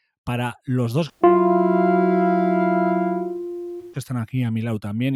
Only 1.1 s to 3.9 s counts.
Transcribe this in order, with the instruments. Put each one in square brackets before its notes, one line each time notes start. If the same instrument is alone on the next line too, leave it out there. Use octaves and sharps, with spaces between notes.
[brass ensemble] F#3 E4 F5 [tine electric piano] F4